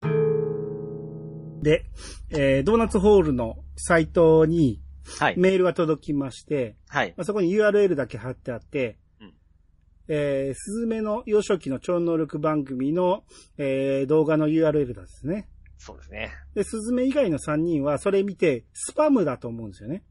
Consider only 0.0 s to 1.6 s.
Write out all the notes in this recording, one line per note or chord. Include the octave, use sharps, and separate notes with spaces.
E1 D#3 A3 G#4 G6 D7